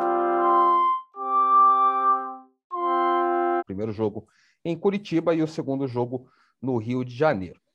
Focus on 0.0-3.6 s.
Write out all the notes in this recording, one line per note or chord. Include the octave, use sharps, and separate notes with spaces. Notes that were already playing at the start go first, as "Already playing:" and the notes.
Already playing: G3 C4 F4
C6
C4 G4 D6
C4 F4 C6